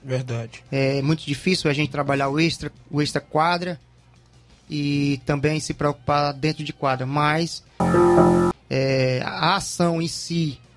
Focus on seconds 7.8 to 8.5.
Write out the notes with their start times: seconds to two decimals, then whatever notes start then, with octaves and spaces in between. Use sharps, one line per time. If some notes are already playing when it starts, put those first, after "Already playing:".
Already playing: F1
7.94 F3
8.17 F1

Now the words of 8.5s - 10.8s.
é, a ação em si